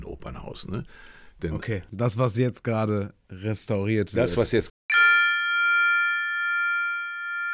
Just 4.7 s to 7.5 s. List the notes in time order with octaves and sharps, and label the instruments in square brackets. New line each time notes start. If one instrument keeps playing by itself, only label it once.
[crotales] F6 A6 D7